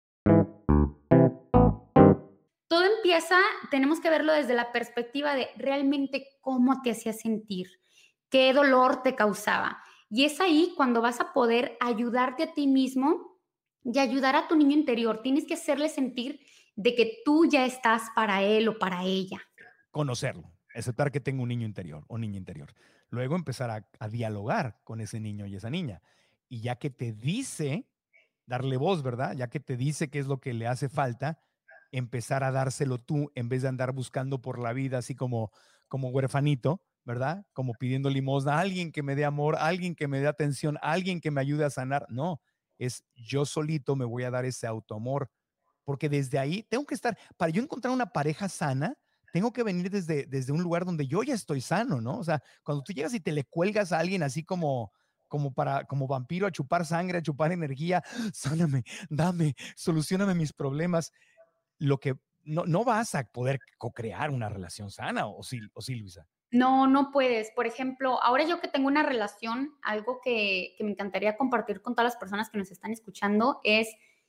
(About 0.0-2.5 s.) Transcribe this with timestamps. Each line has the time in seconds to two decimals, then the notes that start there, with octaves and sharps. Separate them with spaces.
0.26 G#2 E3
0.69 D2
1.11 C3 E3
1.54 A1 B3
1.96 G2 D#3 C4